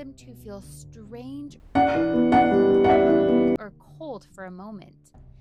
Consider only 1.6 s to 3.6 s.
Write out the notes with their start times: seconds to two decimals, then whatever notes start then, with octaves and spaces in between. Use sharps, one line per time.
1.75 D4 F#5
1.95 E3
2.13 B3
2.32 D4 F#5
2.51 G3
2.70 E3
2.84 F#5
2.89 D4 E5
3.08 E3
3.27 B3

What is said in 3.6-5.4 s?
or cold for a moment.